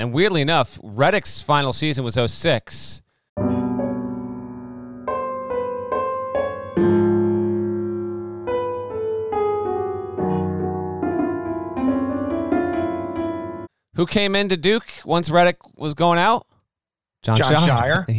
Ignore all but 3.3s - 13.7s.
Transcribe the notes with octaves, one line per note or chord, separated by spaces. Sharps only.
C2 B2 D5
C#5
C5
B4
C5
C#5
G#2 F3
B4
A4
G#4
F#4
G4
F#2 D#3 F#4
F#4
F4
E4
F4
E4
C4
C#4
D4
E4
F4
E4
E4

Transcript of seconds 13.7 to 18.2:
Who came into Duke once Redick was going out? John, Jon Scheyer.